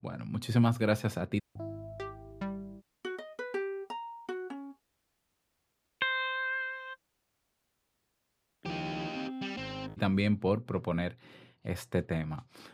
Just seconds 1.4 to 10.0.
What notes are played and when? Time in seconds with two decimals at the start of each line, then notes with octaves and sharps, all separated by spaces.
1.55 G#1 E4
2.00 G4
2.41 G3
3.05 F#4
3.18 D#5
3.39 B4
3.54 G4
3.90 A#5
4.29 F#4
4.50 C#4
6.02 C5
8.66 C#2 D#3 F3 D#4 G4
9.15 C4
9.41 G3
9.57 G#1 C4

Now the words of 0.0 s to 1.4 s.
Bueno, muchísimas gracias a ti